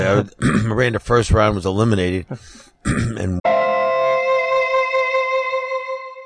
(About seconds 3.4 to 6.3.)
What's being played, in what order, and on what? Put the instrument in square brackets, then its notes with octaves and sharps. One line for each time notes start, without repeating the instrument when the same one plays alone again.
[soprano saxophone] C5 [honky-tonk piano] E5 F5